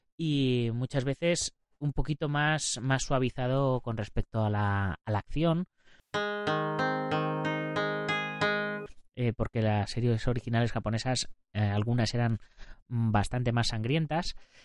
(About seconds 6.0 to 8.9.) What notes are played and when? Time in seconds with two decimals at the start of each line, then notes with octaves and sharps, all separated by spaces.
6.14 G#3
6.47 D#3
6.79 C4
7.11 D#3
7.45 D#4
7.76 G#3
8.08 G#4
8.41 G#3